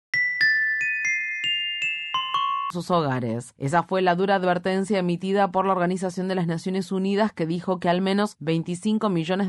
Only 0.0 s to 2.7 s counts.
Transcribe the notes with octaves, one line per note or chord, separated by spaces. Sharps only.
B6
A6
D#7
C7
F7
E7
C6
C#6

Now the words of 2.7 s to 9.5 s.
sus hogares. Esa fue la dura advertencia emitida por la Organización de las Naciones Unidas que dijo que al menos 25 millones